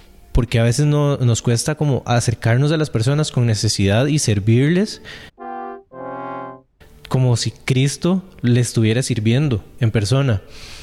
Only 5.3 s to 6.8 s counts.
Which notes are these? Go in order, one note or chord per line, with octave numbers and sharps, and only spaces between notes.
B3 F4 G4
C3 F3 C#4 C5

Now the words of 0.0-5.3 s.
porque a veces no, nos cuesta como acercarnos a las personas con necesidad y servirles